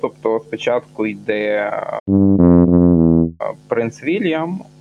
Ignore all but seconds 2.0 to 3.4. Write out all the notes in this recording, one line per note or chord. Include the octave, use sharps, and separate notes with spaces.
G2
F2
F2
E2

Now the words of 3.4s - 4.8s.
принц Вільям,